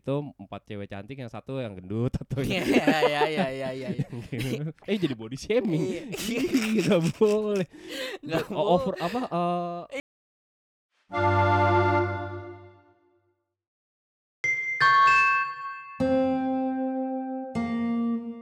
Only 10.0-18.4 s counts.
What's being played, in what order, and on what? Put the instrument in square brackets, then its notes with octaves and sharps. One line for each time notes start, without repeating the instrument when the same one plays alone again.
[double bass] G2 [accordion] D4 F5 [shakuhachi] F4
[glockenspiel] C7
C#6 G6 A6
G6 E7
[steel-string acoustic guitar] C4
A#3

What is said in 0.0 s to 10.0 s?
itu empat cewek cantik, yang satu yang gendut atau Iya yang iya iya iya iya. iya. eh jadi body shaming. Iya. Gak boleh. Nggak O- over apa? eh,